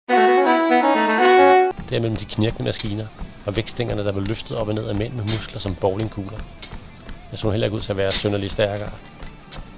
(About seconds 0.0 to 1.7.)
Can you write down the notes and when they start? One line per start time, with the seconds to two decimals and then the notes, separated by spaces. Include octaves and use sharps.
0.09 B3 F#4
0.18 A3
0.28 B3
0.37 C#4
0.46 B3 E4
0.71 B3
0.82 C#4 D#4
0.95 A3
1.08 A3
1.20 B3 F#4
1.38 C#4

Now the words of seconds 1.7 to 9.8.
der mellem de knirkende maskiner, og vægtstængerne, der var løftet op og ned af mænd med muskler som bowlingkugler. Jeg så heller ikke ud til at være sønderlig stærkere.